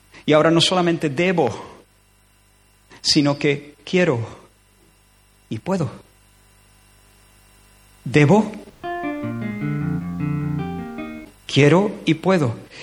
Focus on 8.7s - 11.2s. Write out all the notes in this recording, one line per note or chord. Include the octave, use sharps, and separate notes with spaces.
F4
D4
A#2
G#3
D3
F2
F2
D3
F2
G4
A#3
D#4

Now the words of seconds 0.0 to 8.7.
Y ahora no solamente debo, sino que quiero y puedo. Debo,